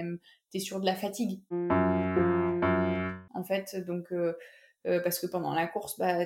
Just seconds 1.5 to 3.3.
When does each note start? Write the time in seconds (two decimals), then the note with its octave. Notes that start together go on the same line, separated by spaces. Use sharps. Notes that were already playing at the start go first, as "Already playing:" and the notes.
Already playing: F3
1.70 F#2
2.16 F3
2.62 F#2